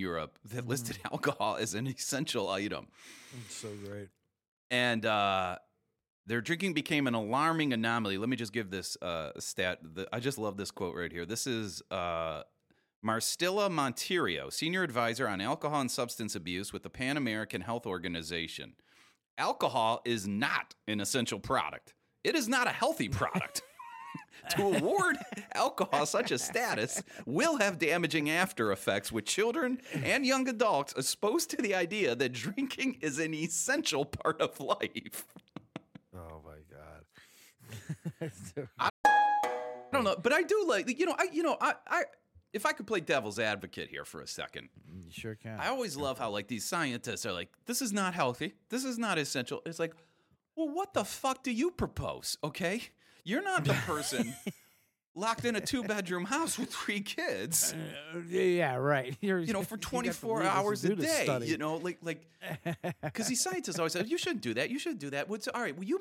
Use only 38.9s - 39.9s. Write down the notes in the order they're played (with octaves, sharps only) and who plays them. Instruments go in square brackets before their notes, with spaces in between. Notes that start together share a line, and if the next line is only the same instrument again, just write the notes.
[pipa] G#5
B2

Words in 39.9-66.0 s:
don't know, but I do like you know, I you know, I I if I could play devil's advocate here for a second. Mm, you sure can I always love how like these scientists are like this is not healthy. This is not essential. It's like, well, what the fuck do you propose? Okay? You're not the person locked in a two bedroom house with three kids. Uh, yeah, right. You're, you know, for you got to 24 leave us to hours a day. study. You know, like like because these scientists always say you shouldn't do that. You shouldn't do that. What's all right? Well, you